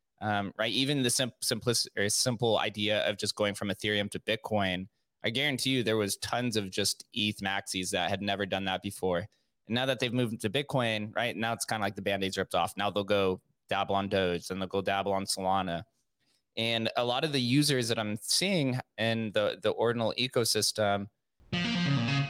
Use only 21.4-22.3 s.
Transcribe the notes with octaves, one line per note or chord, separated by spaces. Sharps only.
F3
A#3
F3
C#3
A#2
C#3